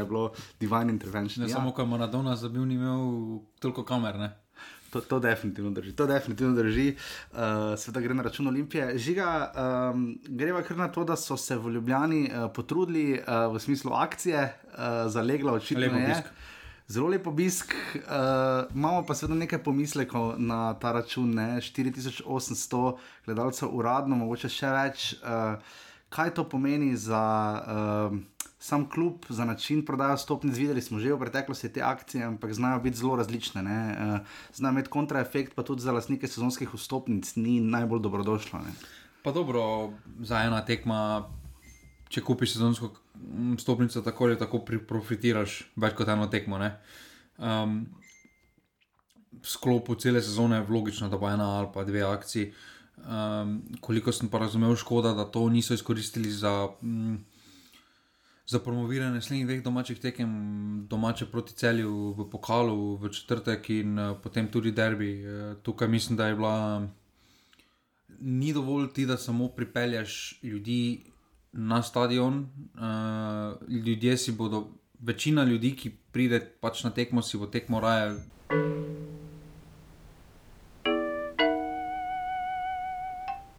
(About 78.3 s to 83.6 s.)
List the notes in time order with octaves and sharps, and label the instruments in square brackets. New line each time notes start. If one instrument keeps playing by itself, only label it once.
[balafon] D#3 E3 D4 A4 B4
[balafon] B3 E4 G#4 [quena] D5
[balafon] D#4 A#4 E5 [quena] F#5
[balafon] G5